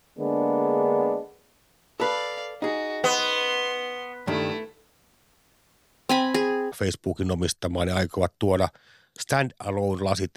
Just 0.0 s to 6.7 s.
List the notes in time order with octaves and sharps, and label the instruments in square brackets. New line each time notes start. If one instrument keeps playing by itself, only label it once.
[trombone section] D3 G#3 A#3 B3 D4 G#4
[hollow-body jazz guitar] A4 B4 [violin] D5 F5
[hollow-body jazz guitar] D#4 G#4 [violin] F#4
[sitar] B3 [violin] C6
[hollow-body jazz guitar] G2 D#3 [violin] A3 E4
[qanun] C4 G#5 B5
G#4